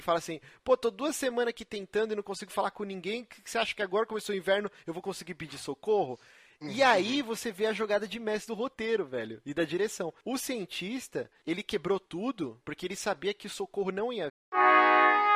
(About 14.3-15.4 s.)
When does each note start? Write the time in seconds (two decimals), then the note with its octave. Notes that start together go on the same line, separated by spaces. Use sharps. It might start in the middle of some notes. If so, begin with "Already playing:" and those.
14.53 B3 D#4 F#4 G#4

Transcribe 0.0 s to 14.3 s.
fala assim, pô, tô duas semanas aqui tentando e não consigo falar com ninguém, que que você acha que agora começou o inverno eu vou conseguir pedir socorro? E aí você vê a jogada de mestre do roteiro, velho, e da direção. O cientista, ele quebrou tudo porque ele sabia que o socorro não ia